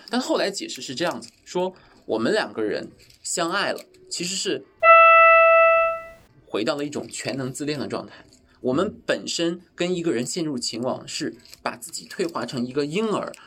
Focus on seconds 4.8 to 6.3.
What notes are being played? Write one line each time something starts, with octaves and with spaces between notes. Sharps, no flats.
E5